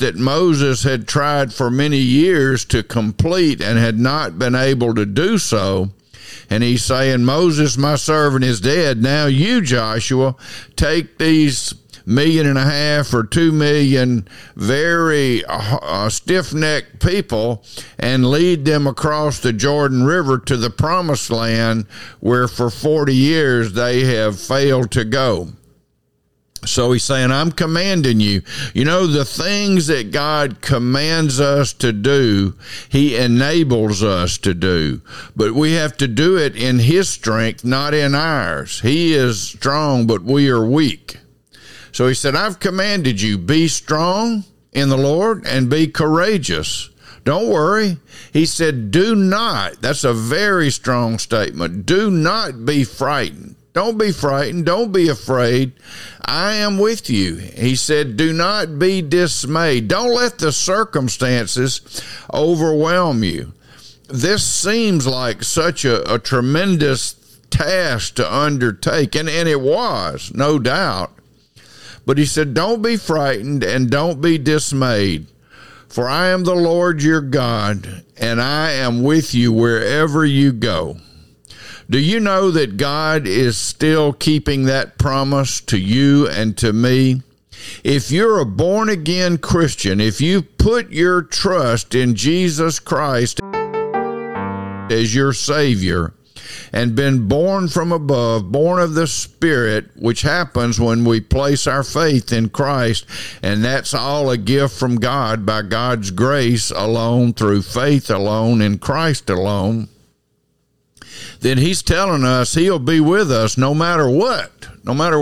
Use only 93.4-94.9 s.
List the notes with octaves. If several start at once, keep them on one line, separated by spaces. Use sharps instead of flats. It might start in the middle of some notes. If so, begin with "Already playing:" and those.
Already playing: G3
D3 A4
A4
A#3 G4
G2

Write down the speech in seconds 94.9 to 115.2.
as your Savior, and been born from above, born of the Spirit, which happens when we place our faith in Christ. And that's all a gift from God by God's grace alone, through faith alone, in Christ alone then he's telling us he'll be with us no matter what, no matter